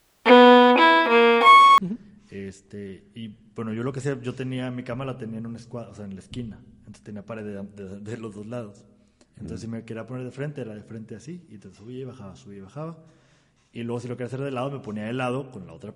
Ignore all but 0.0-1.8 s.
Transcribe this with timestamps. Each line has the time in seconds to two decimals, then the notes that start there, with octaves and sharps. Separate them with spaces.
0.23 B3
0.77 E4
1.08 A#3
1.44 C#6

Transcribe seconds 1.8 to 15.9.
abdominales. Este, y bueno, yo lo que hacía, yo tenía mi cama la tenía en un escuadro, o sea, en la esquina, entonces tenía pared de, de- de los dos lados. Entonces si me quería poner de frente, era de frente así, y te subía y bajaba, subía y bajaba. Y luego si lo quería hacer de lado, me ponía de lado con la otra